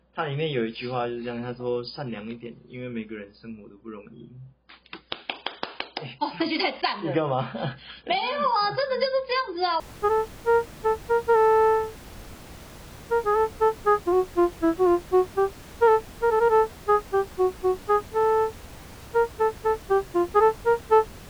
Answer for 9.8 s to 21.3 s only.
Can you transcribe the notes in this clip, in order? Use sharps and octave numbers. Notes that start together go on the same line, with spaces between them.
G#4
A4
A#4
A4
A#4
A#4
A4
A#4
G#4
A4
A4
G#4
F4
F#4
F4
E4
F#4
F4
F#4
G4
A#4
A4
A#4
A4
A#4
A4
G#4
G4
F#4
F#4
G#4
A4
A#4
A4
A4
G4
F4
G#4
A4
A#4
A4